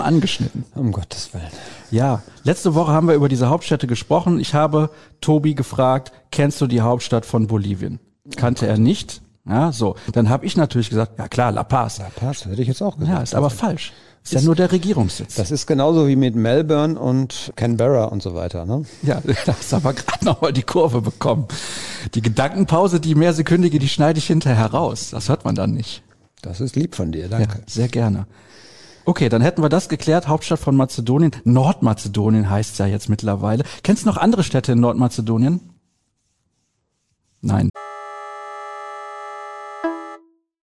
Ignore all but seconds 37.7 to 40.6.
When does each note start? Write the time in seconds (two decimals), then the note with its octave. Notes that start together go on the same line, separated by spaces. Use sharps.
37.75 G#4 D5 E5
39.84 E4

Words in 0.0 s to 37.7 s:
angeschnitten. Um Gottes Willen. Ja, letzte Woche haben wir über diese Hauptstädte gesprochen. Ich habe Tobi gefragt, kennst du die Hauptstadt von Bolivien? Kannte er nicht. Ja, so. Dann habe ich natürlich gesagt, ja klar, La Paz. La Paz, hätte ich jetzt auch gesagt. Ja, ist aber falsch. Ist ja nur der Regierungssitz. Das ist genauso wie mit Melbourne und Canberra und so weiter, ne? Ja, da hast du aber gerade noch mal die Kurve bekommen. Die Gedankenpause, die mehrsekündige, die schneide ich hinterher raus. Das hört man dann nicht. Das ist lieb von dir, Ja, danke. sehr gerne. Okay, dann hätten wir das geklärt. Hauptstadt von Mazedonien. Nordmazedonien heißt ja jetzt mittlerweile. Kennst du noch andere Städte in Nordmazedonien? Nein,